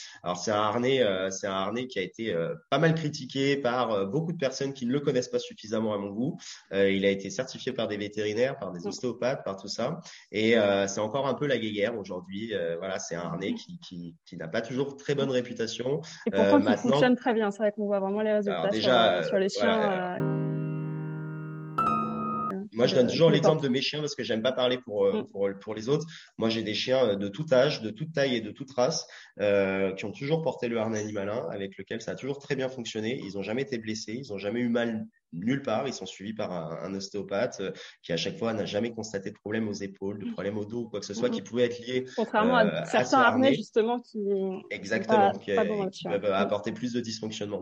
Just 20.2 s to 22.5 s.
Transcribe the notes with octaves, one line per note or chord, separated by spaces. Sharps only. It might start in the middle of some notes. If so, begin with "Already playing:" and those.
Already playing: D#3 G3 C4
E6
D#6